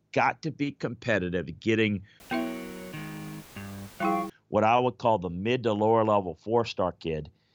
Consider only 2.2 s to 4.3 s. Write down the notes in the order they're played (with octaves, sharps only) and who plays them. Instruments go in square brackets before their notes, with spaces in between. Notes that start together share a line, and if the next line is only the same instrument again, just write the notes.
[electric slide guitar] F#3 A#4 C#5 [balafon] B3 E4 E5
[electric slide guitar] D#3 G#3
G2
[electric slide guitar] F3 [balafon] G3 E4 G#4 [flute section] F5 G5 C#6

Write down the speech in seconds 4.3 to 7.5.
what I would call the mid to lower level four star kid.